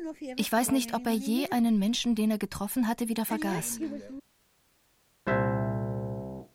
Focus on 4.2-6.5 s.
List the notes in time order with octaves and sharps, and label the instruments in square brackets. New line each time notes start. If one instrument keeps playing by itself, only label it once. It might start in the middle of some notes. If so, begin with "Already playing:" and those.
[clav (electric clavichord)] C2 C5 E5 [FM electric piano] A#2